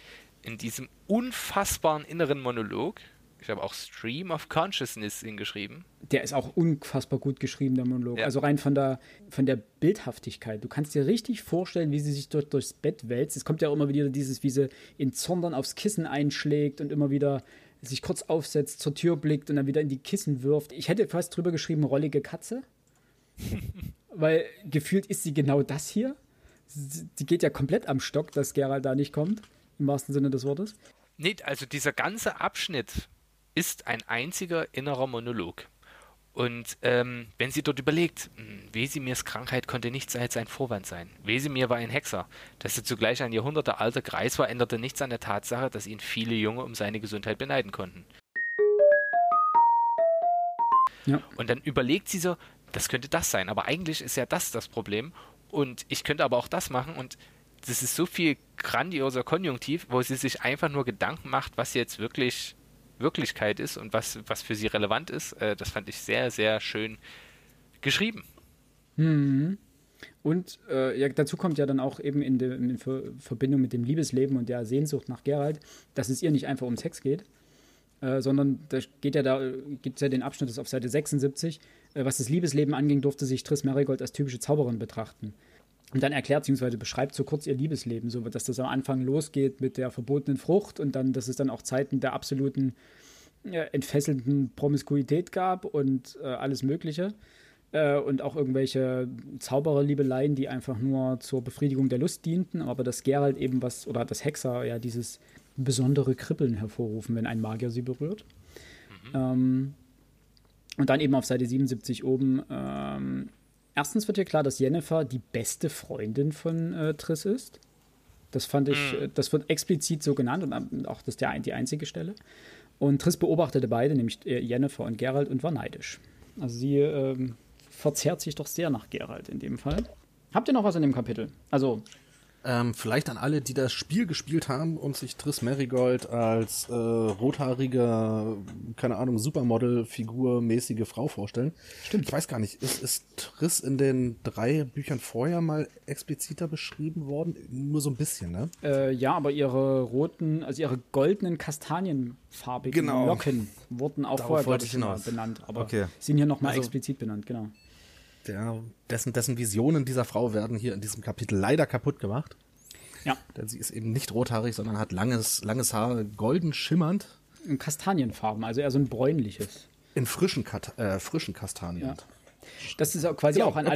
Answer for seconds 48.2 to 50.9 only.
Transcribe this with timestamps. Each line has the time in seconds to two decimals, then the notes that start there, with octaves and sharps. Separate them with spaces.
48.36 A#6
48.59 G#4
48.79 D5
48.92 G#6
49.13 F5
49.32 D#6
49.55 A#5
49.98 E5
50.22 F5
50.59 A#5
50.72 C6